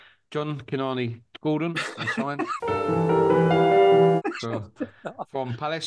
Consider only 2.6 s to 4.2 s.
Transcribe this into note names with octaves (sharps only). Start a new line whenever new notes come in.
A#4
G2 A4
E3
G3 A#4
E3 B4
G3 F5
G3
E3